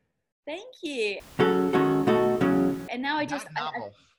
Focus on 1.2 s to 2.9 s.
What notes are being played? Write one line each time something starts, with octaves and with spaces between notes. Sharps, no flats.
C#3 F#3 C#4 F#4 A4
D#3 G#3 C#4 F#4 A4
B2 A3 D#4 F#4 A4
E2 C#3 F#3 C#4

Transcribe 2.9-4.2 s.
And now i just I,